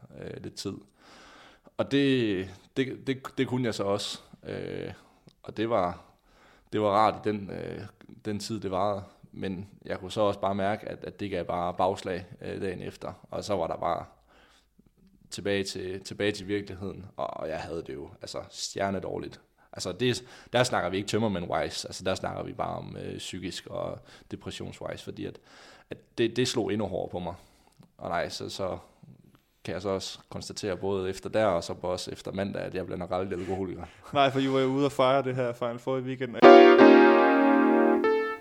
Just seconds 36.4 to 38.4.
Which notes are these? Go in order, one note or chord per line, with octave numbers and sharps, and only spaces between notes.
B3 D#4 F4 G4 C#5 F5
A#3 C#4 D#4 F4 G4
A4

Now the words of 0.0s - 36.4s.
øh, lidt tid. Og det, det, det, det kunne jeg så også. Øh, og det var, det var rart i den, øh, den tid, det varede. Men jeg kunne så også bare mærke, at, at det gav bare bagslag øh, dagen efter. Og så var der bare tilbage til, tilbage til virkeligheden. Og jeg havde det jo altså stjernedårligt. Altså det, der snakker vi ikke tømmermænd-wise, altså der snakker vi bare om øh, psykisk og depressions-wise, fordi at, at det, det slog endnu hårdere på mig. Og nej, så, så kan jeg så også konstatere både efter der og så også efter mandag, at jeg bliver nok aldrig alkoholiker. Nej, for I var jo ude og fejre det her Final Four i weekend, og